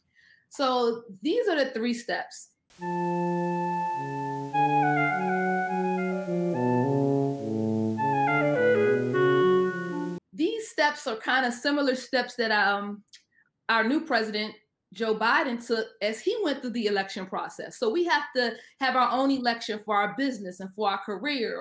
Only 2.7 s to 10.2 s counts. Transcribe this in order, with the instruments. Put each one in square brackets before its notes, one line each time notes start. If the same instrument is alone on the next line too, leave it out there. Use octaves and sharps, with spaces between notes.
[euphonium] F3 [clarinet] A5
[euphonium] C#3
[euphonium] D3 [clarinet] G#5
[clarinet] G#5
F#5
F5
[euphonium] F#3 [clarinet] F#5
[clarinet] G#5
F#5
[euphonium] F#3 [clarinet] G#5
[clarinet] G#5
F5
D5
[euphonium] F3 [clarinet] D5
[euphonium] B2 [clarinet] A5
[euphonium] C#3
A2
[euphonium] C#3 [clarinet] A5
[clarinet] G#5
[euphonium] D3 [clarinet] F5
[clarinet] D5
[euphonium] A2 [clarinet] B4
[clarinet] G#4
[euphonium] B2
[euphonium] C#3 [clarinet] F#4
[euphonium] F#3
F3
[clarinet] D4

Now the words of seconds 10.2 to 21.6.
These steps are kind of similar steps that um, our new president, Joe Biden, took as he went through the election process. So we have to have our own election for our business and for our career